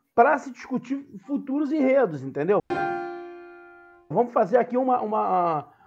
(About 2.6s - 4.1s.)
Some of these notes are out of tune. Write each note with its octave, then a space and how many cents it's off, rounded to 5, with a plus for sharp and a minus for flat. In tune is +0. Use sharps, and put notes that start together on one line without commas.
D4 -25 F4 +0 G5 +0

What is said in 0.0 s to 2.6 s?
para se discutir futuros enredos, entendeu?